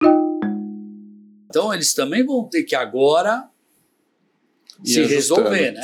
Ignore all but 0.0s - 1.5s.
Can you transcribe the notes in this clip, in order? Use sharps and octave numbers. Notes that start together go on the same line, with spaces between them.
D#4 F4 D#5 G5
G#3